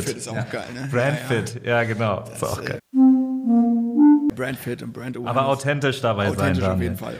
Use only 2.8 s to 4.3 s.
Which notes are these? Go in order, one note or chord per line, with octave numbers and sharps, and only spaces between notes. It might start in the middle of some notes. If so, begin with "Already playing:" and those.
C4
A#3
D4